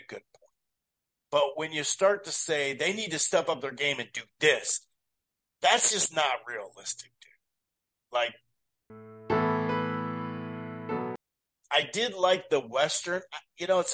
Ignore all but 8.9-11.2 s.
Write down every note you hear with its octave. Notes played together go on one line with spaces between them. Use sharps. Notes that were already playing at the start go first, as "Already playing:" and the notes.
Already playing: A2 A3
A2 E3 B3 A4
B4
B2 F#3 B3 A4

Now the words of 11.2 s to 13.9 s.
I did like the Western. You know, it's